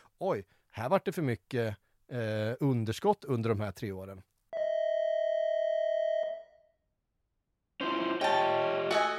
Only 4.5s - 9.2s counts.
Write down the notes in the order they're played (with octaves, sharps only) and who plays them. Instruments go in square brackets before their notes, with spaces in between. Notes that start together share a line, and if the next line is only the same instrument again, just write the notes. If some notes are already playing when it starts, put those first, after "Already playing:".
[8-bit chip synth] D#5 E5
[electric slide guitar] C#4 E4 F4 [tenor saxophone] C5
[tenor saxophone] C#4 [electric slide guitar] F4 G4 D#5 [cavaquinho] G5 A5
[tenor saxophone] A3 [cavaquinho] F#4 D#5 G#5